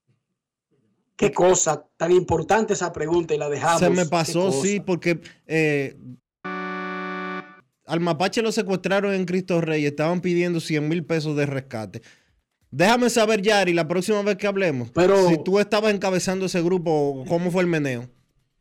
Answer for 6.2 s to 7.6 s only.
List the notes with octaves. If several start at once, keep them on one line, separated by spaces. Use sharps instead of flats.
F#3 D4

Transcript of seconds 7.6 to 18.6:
al mapache lo secuestraron en Cristo Rey y estaban pidiendo 100 mil pesos de rescate. Déjame saber, Yari, la próxima vez que hablemos, Pero- si tú estabas encabezando ese grupo, ¿cómo fue el meneo?